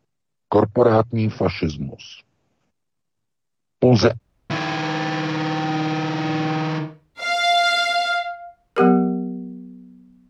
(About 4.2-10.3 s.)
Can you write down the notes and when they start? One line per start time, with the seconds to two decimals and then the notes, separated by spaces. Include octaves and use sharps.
4.50 D#3 E4
7.21 F5
8.76 F#3 B3 G4 A#4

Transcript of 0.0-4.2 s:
Korporátní fašismus. Pouze